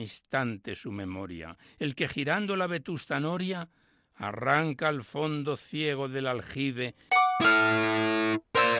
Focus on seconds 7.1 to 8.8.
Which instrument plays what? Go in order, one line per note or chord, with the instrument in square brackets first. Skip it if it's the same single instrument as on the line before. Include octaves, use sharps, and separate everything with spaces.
[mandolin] F#5 D6
[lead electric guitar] E4 A4 [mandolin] D#6 F6
[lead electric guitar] A#4 D5 [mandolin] C5 E6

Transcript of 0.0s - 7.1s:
instante su memoria, el que girando la vetusta noria arranca al fondo ciego del aljibe